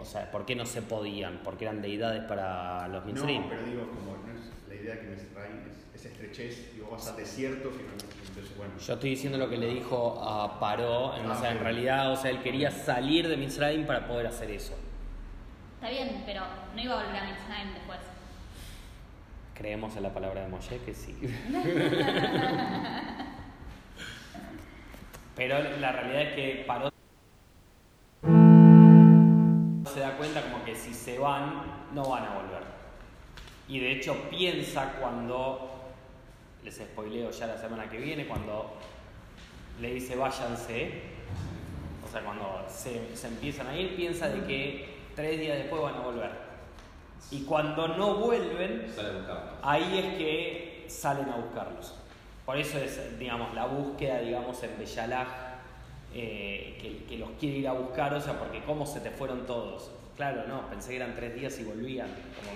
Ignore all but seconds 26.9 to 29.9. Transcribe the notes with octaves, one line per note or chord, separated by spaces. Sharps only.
E3 A3